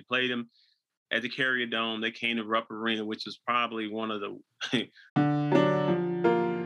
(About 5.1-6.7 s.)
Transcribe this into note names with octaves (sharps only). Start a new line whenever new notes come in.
D3
F#3 D4
F3
A#3 F4